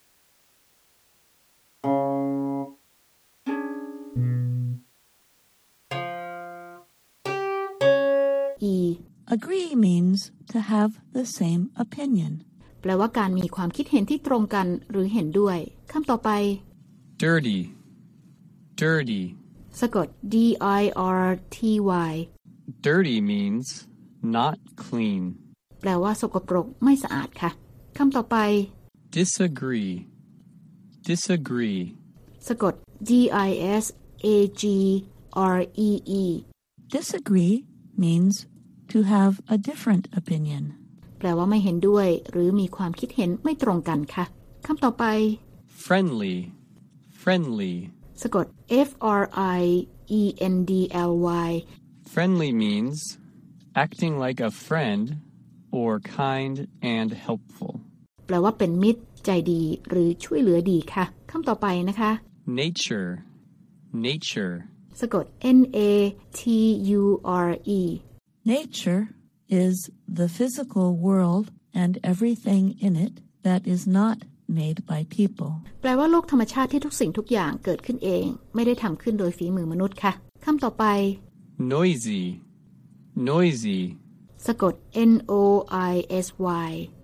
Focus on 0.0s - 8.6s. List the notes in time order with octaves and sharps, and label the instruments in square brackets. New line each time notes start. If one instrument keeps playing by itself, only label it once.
[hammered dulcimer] C#3
[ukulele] C#4 D4 G#4
[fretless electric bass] B2
[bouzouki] F3
G4
C#4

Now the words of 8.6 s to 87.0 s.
E Agree means to have the same opinion. แปลว่าการมีความคิดเห็นที่ตรงกันหรือเห็นด้วยคำต่อไป Dirty. Dirty. สะกด D I R T Y Dirty means not clean. แปลว่าสกปรกไม่สะอาดค่ะคำต่อไป Disagree. Disagree. สะกด D I S A G R E E Disagree means to have a different opinion. แปลว่าไม่เห็นด้วย หรือมีความคิดเห็นไม่ตรงกันค่ะคำต่อไป Friendly. Friendly. สะกด F R I E N D L Y Friendly means acting like a friend or kind and helpful. แปลว่าเป็นมิตร ใจดี หรือช่วยเหลือดีค่ะ คำต่อไปนะคะ Nature. Nature. สะกด N A T U R E Nature is the physical world and everything in it that is not made by people. แปลว่าโลกธรรมชาติที่ทุกสิ่งทุกอย่างเกิดขึ้นเอง ไม่ได้ทำขึ้นโดยฝีมือมนุษย์ค่ะคำต่อไป Noisy. Noisy. สะกด N O I S Y